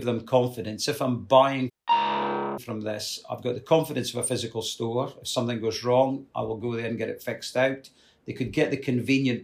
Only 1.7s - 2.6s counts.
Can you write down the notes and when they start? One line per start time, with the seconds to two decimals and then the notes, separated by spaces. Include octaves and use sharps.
1.89 C#2 A#5